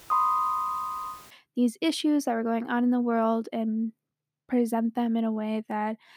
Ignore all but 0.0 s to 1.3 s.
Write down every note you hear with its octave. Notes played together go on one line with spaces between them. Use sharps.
B5 C6 D#6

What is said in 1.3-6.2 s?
these issues that were going on in the world and present them in a way that